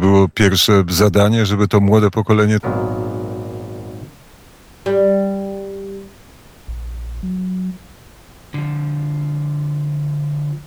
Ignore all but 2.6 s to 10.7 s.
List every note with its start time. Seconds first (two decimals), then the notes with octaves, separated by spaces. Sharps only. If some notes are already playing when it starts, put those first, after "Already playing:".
2.63 G#1 A#2 D#3 F#3 B3 A#4
4.86 G3
6.68 A#1
7.23 F#3
8.54 D3 F3